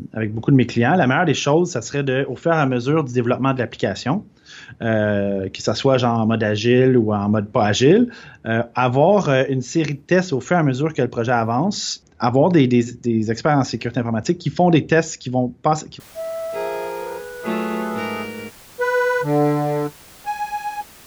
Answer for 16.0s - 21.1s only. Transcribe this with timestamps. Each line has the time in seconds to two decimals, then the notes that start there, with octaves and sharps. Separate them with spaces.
16.15 E5
16.54 F3 G#4 A#4
17.01 B4
17.43 F#3 A3 F4 G#4 A4 E5
17.92 G#2 A#4
18.80 B4
19.23 D3
20.26 G#5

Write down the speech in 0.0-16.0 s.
avec beaucoup de mes clients, la meilleure des choses, ça serait de, au fur et à mesure du développement de l'application, euh, que ce soit genre en mode agile ou en mode pas agile, euh, avoir une série de tests au fur et à mesure que le projet avance avoir des, des, experts en sécurité informatique qui font des tests, qui vont, passer, qui